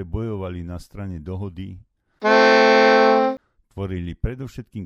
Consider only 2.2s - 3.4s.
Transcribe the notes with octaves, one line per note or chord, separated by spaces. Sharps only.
A3 C4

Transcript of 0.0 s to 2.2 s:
bojovali na strane dohody,